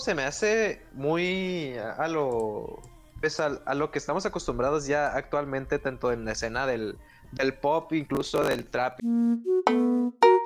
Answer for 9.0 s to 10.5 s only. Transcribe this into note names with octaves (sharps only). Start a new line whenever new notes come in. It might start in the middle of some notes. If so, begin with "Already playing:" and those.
A#3
F#4
A3 B3
F#4 A#4